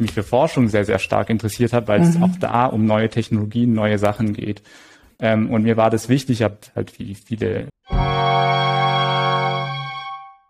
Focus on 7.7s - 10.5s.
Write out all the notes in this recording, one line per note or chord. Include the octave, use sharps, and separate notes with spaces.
C#3 F#3 A#3 G5 C#6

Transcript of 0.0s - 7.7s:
mich für Forschung sehr, sehr stark interessiert habe, weil mhm. es auch da um neue Technologien, neue Sachen geht. Ähm, und mir war das wichtig, ich habe halt wie viele